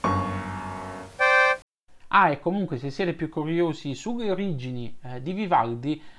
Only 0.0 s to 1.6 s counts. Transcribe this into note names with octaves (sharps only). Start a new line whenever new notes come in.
G1 F#2 C#6
C5 D5 G5